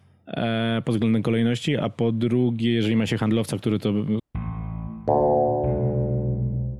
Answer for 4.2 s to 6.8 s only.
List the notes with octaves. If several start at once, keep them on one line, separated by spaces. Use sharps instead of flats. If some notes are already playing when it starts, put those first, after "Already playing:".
A1
D2 A#2
B1 C3 G#3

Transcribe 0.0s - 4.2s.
e, pod względem kolejności, a po drugie, jeżeli ma się handlowca, który to